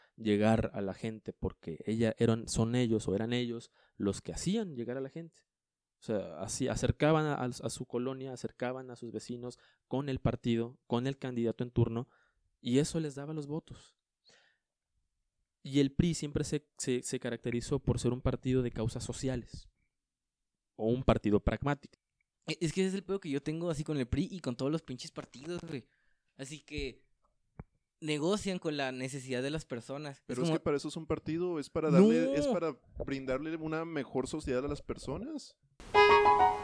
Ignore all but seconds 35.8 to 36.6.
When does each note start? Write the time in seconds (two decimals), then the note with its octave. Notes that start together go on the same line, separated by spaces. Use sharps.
35.95 G#4 G#5 B5
36.09 A#5 C#6
36.25 G#5 B5
36.39 F#5 A#5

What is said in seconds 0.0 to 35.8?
llegar a la gente, porque ella eran, son ellos o eran ellos los que hacían llegar a la gente. O sea, así acercaban a, a, su colonia, acercaban a sus vecinos con el partido, con el candidato en turno, y eso les daba los votos. Y el PRI siempre se, se, se caracterizó por ser un partido de causas sociales o un partido pragmático. Es que ese es el pedo que yo tengo así con el PRI y con todos los pinches partidos, güey. Así que negocian con la necesidad de las personas. Pero es, como... que para eso es un partido, es para darle, no. es para brindarle una mejor sociedad a las personas.